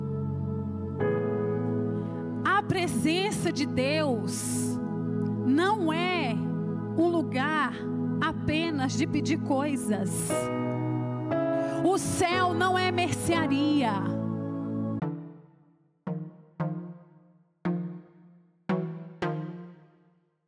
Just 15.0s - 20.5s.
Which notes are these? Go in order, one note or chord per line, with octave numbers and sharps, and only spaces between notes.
D3 E3
D#3 F3
D#3 F3
D#3 F3
E3 F#3
D#3 F3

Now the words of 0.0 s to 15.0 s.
Presença de Deus não é um lugar apenas de pedir coisas. O céu não é mercearia.